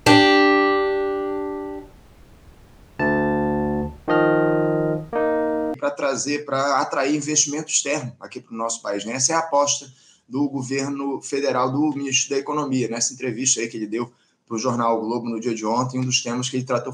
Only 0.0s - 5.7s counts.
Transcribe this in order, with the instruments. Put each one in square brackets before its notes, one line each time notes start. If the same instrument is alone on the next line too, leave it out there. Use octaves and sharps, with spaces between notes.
[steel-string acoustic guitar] D4 G4
[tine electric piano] D2 A5
D#3 F3 D#5 F6
A#3 D#4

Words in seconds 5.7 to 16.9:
para trazer, para atrair investimento externo aqui para o nosso país. Né? Essa é a aposta do governo federal, do ministro da Economia. Nessa entrevista aí que ele deu para o jornal o Globo no dia de ontem, um dos temas que ele tratou